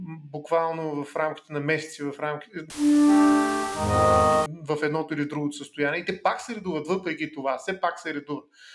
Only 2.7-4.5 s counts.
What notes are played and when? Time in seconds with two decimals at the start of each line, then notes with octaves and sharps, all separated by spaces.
2.75 D4
3.08 A3 G4
3.75 E2 G#2 D#3 G#3 D#4
3.89 F2 D#3 D#5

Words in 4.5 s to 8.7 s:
в едното или другото състояние. И те пак се редуват, въпреки това. Все пак се редуват.